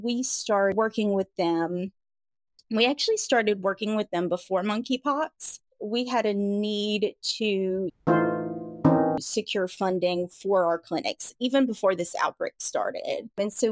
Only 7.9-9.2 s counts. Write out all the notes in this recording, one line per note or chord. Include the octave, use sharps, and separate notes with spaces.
E3 A3 D#4 F4 C5
D#3 E3 C4 C#4 D#4